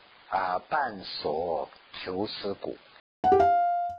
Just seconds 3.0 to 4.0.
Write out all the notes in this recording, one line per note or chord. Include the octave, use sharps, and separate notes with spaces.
F#5
G4
F5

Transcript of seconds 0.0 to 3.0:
啊办所求死故。